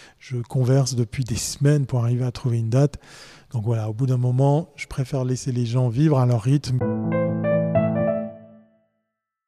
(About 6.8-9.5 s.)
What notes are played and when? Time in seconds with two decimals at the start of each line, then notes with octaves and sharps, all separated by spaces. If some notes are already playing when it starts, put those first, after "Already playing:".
6.81 A2 B4
7.04 E3
7.12 C5
7.28 A2
7.44 D5
7.51 E3
7.75 A2 E5
7.95 A2 D5
8.07 E5